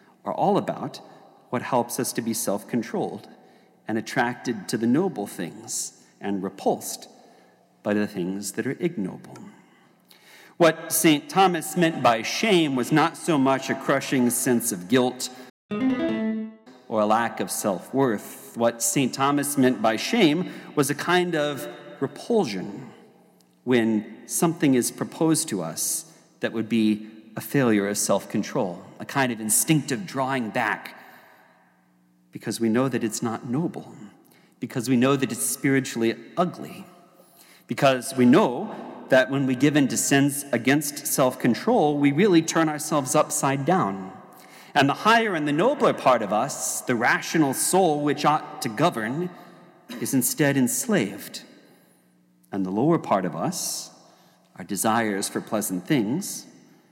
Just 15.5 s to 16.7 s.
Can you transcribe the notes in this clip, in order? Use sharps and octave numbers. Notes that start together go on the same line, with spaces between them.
G#3
C4
B3
E4
A3